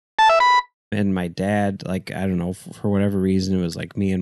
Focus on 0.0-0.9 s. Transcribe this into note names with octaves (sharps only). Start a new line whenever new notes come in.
A5
E5
B5